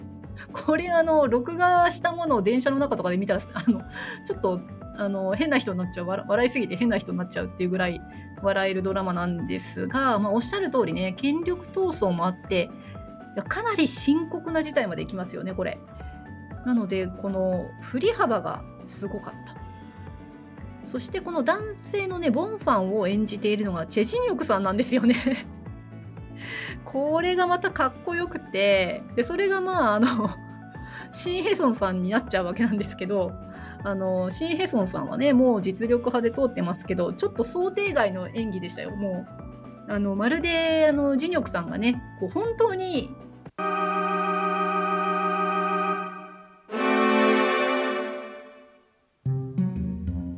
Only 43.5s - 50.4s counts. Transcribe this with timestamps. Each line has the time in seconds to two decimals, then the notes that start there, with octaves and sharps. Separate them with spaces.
43.59 F#3 D#4 G4 D#5 D6
46.73 A3 C4 F#4 D5
49.26 C3
49.58 F#3
49.76 D#2
50.07 F2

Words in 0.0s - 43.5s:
これあの、録画したものを電車の中とかで見たら、あの、ちょっと、あの、変な人になっちゃう、笑いすぎて変な人になっちゃうっていうぐらい笑えるドラマなんですが、まあ、おっしゃる通りね、権力闘争もあって、かなり深刻な事態までいきますよね、これ。なので、この振り幅がすごかった。そしてこの男性のね、ボンファンを演じているのがチェジンヨクさんなんですよねこれがまたかっこよくて、で、それがまあ、あのシン・ヘソンさんになっちゃうわけなんですけど、あの、シン・ヘソンさんはね、もう実力派で通ってますけど、ちょっと想定外の演技でしたよ、もう。あの、まるで、あの、ジニョクさんがね、こう、本当に